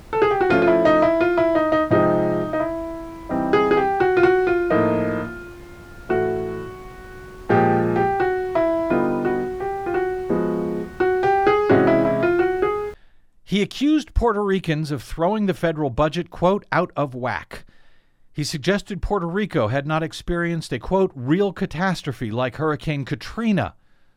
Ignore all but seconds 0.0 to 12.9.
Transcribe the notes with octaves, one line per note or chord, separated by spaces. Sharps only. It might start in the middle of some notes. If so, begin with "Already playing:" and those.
A4
G#4
G4
F#4
F3 A3 C#4 F4
F4
E4
D#4
E4
F4
E4
D#4
D#4
C3 F3 G#3 C4 D#4
D#4
E4
E3 G3 C4 D#4
G#4
G#4
G4
F#4
F4
F#4
F4
A2 F3 A#3 D#4
A2 E3 A3 F#4
A#2 F3 G#3 G4
G4
F#4
E4
D3 G3 B3 D#4 F4
F#4
G4
F4
F#4
F3 G#3 B3
F#4
G4
G#4
C3 E3 G#3 C#4 F#4
E4
E4
F4
F#4
G#4